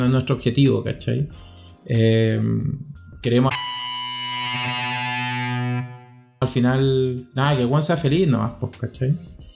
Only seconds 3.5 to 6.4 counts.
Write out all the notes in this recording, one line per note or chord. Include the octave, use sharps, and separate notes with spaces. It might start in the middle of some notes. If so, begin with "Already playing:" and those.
B2 B5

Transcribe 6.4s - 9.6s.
al final, nada, que Juan sea feliz nomás, pues, ¿cachai?